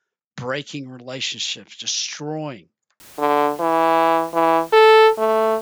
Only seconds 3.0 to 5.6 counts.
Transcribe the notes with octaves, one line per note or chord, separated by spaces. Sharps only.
D3
E3
E3
A4
A3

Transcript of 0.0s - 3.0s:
breaking relationships, destroying